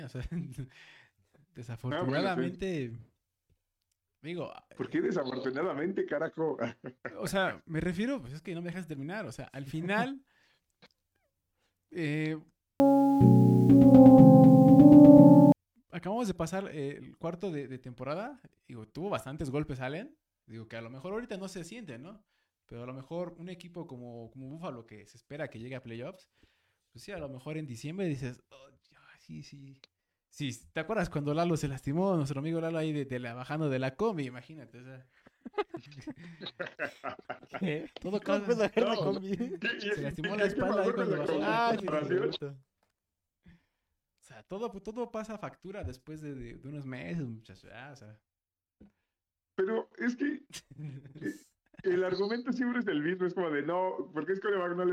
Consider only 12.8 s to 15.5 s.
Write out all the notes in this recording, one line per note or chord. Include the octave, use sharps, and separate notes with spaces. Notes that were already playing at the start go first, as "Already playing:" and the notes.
Already playing: C#4
B2 F#3 A3
C#4
C4
C4
C4
C#3 E3 G#3 C4
C4
C#4
D4
D4
C#4
C#3 F3 A#3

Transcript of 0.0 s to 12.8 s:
O sea, desafortunadamente, digo, ¿Por qué desafortunadamente, carajo? o sea, me refiero, pues es que no me dejas terminar, o sea, al final, eh,